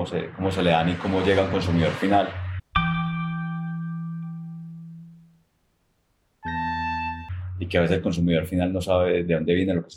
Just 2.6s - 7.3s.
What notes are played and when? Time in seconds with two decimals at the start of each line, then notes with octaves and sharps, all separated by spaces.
2.76 E3 G5 D6
6.45 E2 A5 G6 A#6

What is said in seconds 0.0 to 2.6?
se, cómo se le dan y cómo llega al consumidor final.